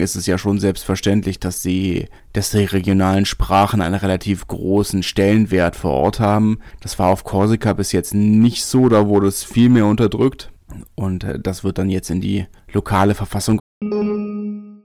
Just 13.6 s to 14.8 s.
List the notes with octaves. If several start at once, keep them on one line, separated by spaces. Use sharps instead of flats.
G#3
G#4
G#3